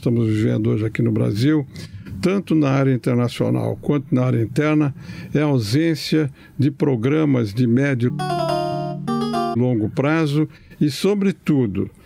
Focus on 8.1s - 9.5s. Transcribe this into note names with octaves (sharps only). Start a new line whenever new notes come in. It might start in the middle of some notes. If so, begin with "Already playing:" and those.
Already playing: D3 F#3
F#4
F4
D3 E4
D#4 F4
D3
A#3 G4
G#4
F4 G4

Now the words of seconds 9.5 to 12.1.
e longo prazo e, sobretudo,